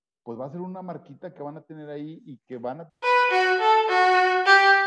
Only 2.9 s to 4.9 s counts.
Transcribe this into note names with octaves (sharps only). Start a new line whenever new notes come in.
B4
F#4
A4
F#4
G4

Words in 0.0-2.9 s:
pues va a ser una marquita que van a tener ahí y que van a